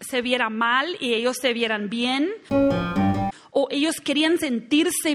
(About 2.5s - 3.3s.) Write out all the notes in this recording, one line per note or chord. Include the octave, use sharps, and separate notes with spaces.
C#4
F3
G2
G3